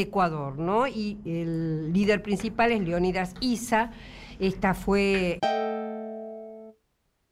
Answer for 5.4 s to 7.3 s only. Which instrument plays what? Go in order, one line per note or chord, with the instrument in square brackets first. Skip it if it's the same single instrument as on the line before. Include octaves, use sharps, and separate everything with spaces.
[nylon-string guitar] A3 A4 D#5 E5 F#5 G5